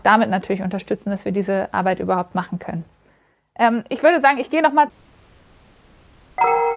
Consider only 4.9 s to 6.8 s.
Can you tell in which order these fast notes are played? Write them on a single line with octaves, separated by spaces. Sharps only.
F#5 A#5 A#4 G5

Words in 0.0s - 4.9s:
damit natürlich unterstützen, dass wir diese Arbeit überhaupt machen können. Ähm, ich würde sagen, ich gehe nochmal